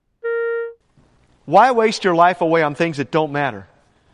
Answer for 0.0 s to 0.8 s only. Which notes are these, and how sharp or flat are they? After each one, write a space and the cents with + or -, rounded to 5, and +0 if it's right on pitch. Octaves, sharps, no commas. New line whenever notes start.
A#4 -5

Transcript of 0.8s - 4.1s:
why waste your life away on things that don't matter?